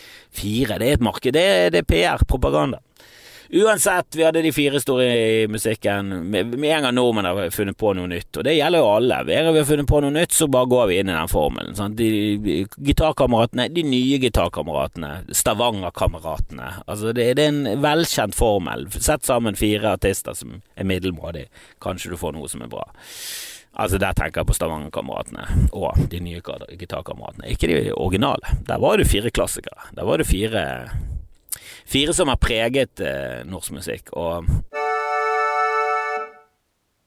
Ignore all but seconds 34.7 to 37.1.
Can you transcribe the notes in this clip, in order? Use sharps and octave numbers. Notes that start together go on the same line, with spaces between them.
A4 D5 F#5 E6